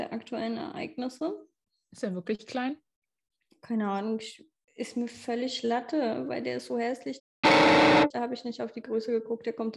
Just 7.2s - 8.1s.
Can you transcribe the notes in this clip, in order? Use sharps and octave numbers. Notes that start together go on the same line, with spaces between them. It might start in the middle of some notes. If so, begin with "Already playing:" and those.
D4 D#4 A4 A#4 C5 C#5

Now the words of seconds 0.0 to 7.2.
der aktuellen Ereignisse. Ist er wirklich klein? Keine Ahnung, ist mir völlig Latte, weil der ist so hässlich,